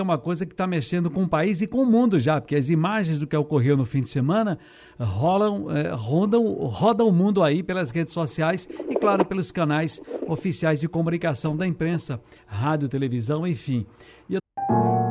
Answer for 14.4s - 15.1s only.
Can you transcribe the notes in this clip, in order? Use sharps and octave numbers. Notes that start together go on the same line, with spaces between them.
G5
A#2 F#3 A3 G#5
F#5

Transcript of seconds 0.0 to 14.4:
é uma coisa que está mexendo com o país e com o mundo já, porque as imagens do que ocorreu no fim de semana rolam, é, rondam, rodam o mundo aí pelas redes sociais e, claro, pelos canais oficiais de comunicação da imprensa, rádio, televisão, enfim. E eu